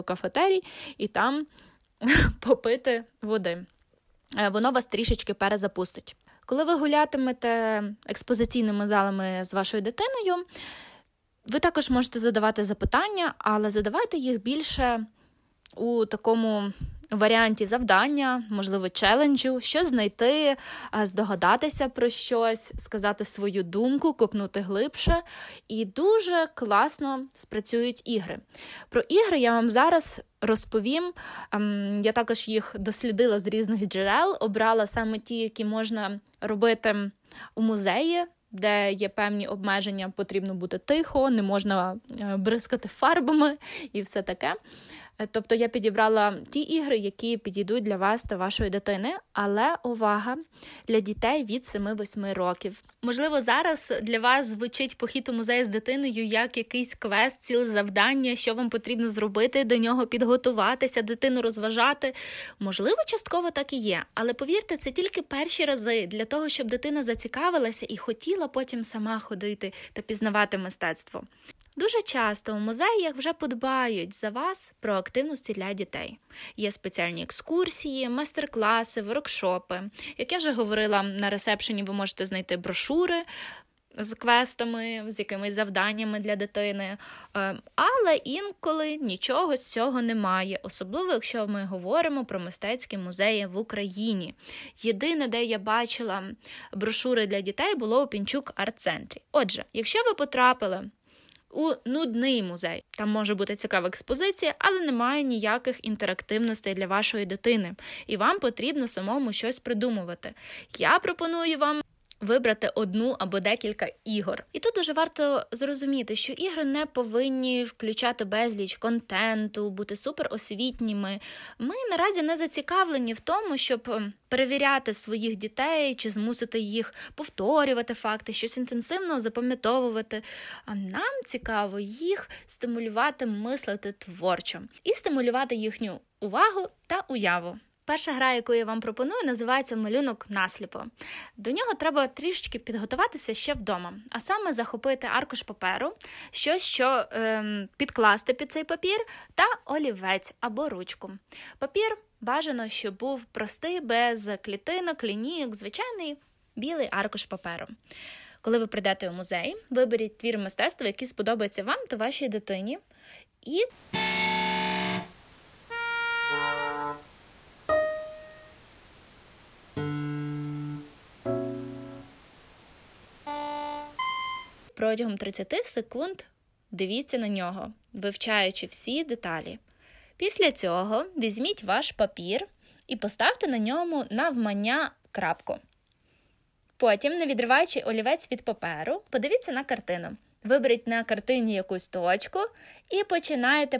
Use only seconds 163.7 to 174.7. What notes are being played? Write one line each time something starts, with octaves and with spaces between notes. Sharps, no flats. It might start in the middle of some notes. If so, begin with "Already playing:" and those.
F#3 A4
A#4
D3
D#5
D3
B2 C#4 E5
D4
C6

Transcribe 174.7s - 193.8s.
протягом 30 секунд дивіться на нього, вивчаючи всі деталі. Після цього візьміть ваш папір і поставте на ньому навмання крапку. Потім, не відриваючи олівець від паперу, подивіться на картину. Виберіть на картині якусь точку і починаєте